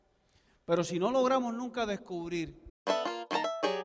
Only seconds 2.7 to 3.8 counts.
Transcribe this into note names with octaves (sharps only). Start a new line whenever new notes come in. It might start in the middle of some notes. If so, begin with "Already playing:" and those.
B3 D4 A4 E5
A#3 F4
D#3 A#3 B3 A5 A#5
E5
F#3 G4 G#4 D5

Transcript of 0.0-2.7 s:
Pero si no logramos nunca descubrir